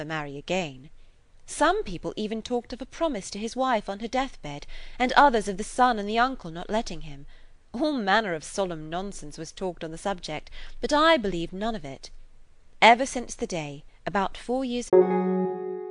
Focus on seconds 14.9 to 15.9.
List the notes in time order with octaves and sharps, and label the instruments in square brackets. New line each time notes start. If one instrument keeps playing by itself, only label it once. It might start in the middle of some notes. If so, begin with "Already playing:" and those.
[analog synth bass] F#3 [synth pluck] G#4
[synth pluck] F#4
G#4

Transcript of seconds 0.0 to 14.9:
marry again. Some people even talked of a promise to his wife on her deathbed, and others of the son and the uncle not letting him. All manner of solemn nonsense was talked on the subject, but I believed none of it. Ever since the day, about four years